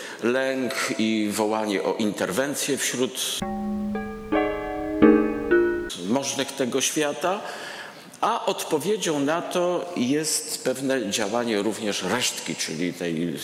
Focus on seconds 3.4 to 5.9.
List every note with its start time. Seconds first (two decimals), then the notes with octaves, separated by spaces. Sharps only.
3.42 G#3
3.95 A4
4.32 D#4 G#4 D5 D#5 F#5
5.02 A3 D4 D#4 G#4 A#4
5.51 F4 F#6